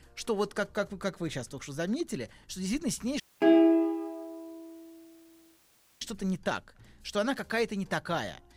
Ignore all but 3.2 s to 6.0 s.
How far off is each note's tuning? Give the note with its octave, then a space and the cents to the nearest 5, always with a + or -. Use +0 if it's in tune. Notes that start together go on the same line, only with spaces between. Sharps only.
E4 +0 G#4 -40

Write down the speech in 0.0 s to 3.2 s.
что вот как, как, вы- как вы сейчас только что заметили, что действительно с ней